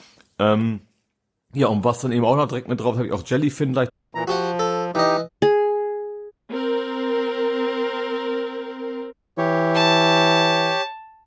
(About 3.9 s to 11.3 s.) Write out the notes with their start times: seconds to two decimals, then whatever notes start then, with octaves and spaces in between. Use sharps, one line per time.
4.15 A#2 E3 A#5
4.27 F3 F#4 G4 F#5
4.59 A4
4.95 E3 D#4 G4 D#5
5.42 G#4
6.50 C4 A#4
9.38 E3 G4 C#5
9.75 A5